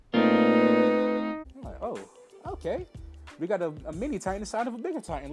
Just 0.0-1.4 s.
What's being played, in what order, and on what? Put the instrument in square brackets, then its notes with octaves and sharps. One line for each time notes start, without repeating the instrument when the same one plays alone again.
[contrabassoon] A#2 [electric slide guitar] A3 C4 F4 [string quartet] D#4 [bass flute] B4